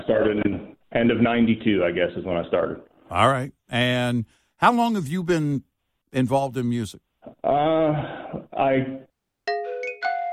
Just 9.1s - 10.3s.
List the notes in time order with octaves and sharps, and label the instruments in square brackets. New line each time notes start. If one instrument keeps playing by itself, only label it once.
[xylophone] G#4 F5 A#6
[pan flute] B4
[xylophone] C#7 D#7
[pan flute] F5 [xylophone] F#5 F#6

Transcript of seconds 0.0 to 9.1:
started in end of 92, I guess, is when I started. all right. And how long have you been involved in music? Uh, I